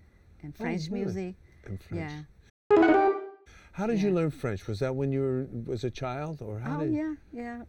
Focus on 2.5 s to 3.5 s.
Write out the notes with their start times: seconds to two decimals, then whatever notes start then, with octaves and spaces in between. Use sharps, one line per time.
2.71 G#4
2.77 E4
2.82 F#5
2.88 D#4
2.94 G4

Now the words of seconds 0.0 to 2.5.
and French Oh, really? music. In French. Yeah.